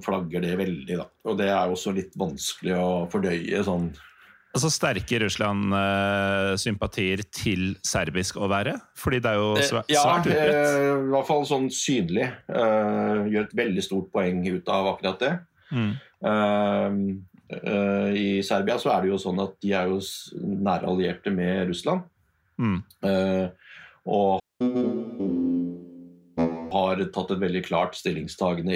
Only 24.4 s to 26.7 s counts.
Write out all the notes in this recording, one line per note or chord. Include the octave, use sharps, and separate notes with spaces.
B2
B2
A2
G2
F2
E2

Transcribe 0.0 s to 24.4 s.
flagger det veldig. Da. Og det er også litt vanskelig å fordøye sånn altså sterke Russland-sympatier til serbisk å være? Fordi det er jo svært, Eh, ja, svært utbredt. eh, i hvert fall sånn synlig. Eh, gjør et veldig stort poeng ut av akkurat det. Mm. I Serbia så er det jo sånn at de er jo nære allierte med Russland. Mm. og